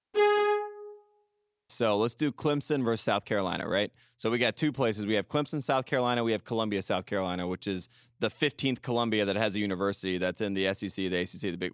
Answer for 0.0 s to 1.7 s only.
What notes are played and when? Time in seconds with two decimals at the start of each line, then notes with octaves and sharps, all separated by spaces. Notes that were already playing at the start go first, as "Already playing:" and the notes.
0.16 G#4